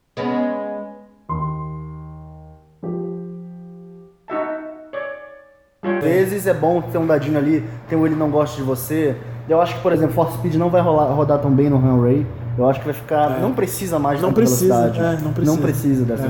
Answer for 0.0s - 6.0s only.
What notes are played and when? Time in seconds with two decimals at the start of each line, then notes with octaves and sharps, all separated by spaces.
0.17 G#3 B3 C#4
1.29 D#2 C6
2.83 F3 G4
4.28 D#4 F#4 E5 A5
4.93 C#5 D5
5.83 G3 F4 C#5 G5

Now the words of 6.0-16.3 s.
vezes é bom ter um dadinho ali, tem um ele não gosta de você. Eu acho que, por exemplo, Force Speed não vai rolar, rodar tão bem no Run Ray. Eu acho que vai ficar. É. Não precisa mais não precisa, velocidade. É, não precisa. Não precisa dessa é.